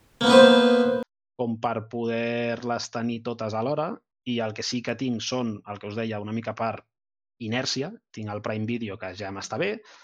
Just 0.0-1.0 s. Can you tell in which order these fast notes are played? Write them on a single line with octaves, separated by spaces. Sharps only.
A#3 B3 D#4 B4 C5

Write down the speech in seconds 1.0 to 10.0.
com per poder-les tenir totes alhora i el que sí que tinc són, el que us deia, una mica per inèrcia. Tinc el Prime Video, que ja m'està bé,